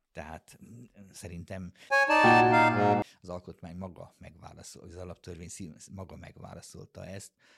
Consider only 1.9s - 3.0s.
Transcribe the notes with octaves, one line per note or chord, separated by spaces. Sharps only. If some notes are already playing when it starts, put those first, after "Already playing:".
C#5 G#5
D#4 D5 A5
A#2 F#4 G5
D#4 F5
G#2